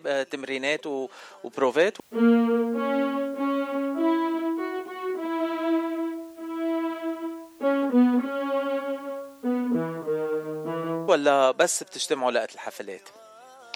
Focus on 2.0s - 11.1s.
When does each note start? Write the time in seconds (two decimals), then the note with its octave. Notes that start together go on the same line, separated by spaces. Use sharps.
2.14 A#3
2.75 C#4
3.36 C#4
3.97 E4
4.57 F#4
4.88 F#4
5.19 E4
6.40 E4
7.62 C#4
7.92 B3
8.23 C#4
9.44 B3
9.74 E3
10.05 D#3
10.65 E3